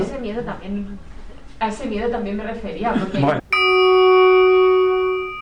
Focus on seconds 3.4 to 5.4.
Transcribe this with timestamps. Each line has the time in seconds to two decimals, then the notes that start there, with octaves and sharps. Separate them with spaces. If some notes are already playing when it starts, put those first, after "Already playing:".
3.53 F#4 D#6 D7